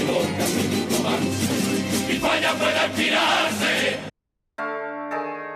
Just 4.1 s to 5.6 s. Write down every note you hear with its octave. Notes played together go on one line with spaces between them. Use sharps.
D3 A3 F5
D#3 G#4 A4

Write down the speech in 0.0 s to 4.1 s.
los caminos avance. Y España pueda inspirarse